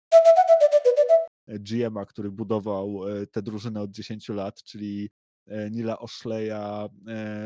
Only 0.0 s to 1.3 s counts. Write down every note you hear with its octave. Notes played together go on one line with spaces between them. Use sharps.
E5
E5
F#5
E5
D5
D5
B4
D5
E5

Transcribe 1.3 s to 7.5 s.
GM-a, który budował tę drużynę od 10 lat, czyli Nila Oshleya,